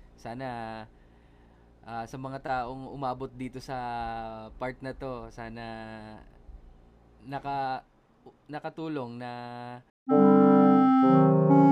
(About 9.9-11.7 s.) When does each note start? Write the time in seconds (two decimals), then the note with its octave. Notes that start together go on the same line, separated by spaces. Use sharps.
10.09 D3 G3 C4
11.02 C3 D#3 F#3
11.48 C#4